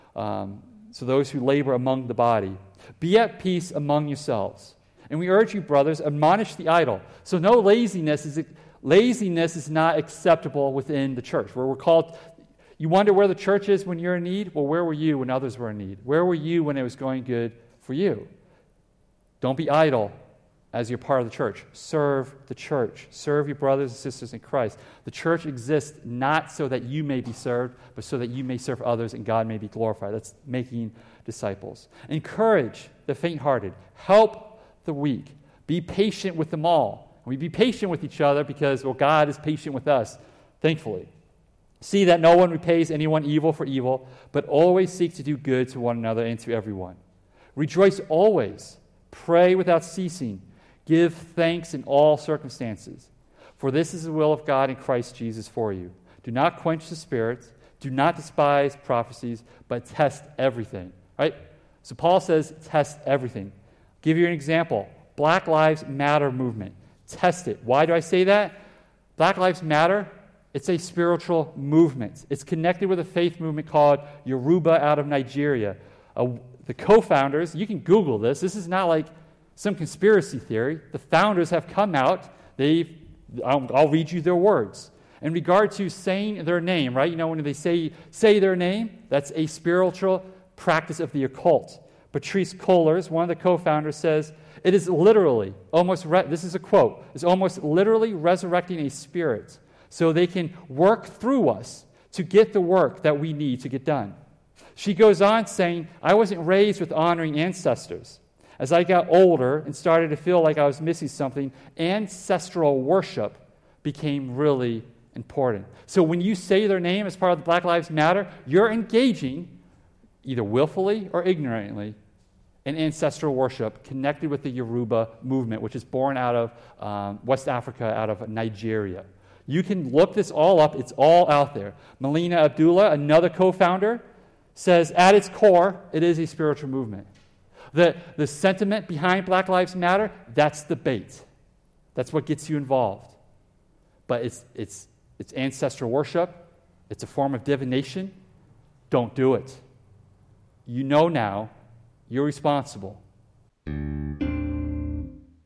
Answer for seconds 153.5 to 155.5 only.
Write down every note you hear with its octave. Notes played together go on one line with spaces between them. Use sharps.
D2
A1 D#2 C4 D4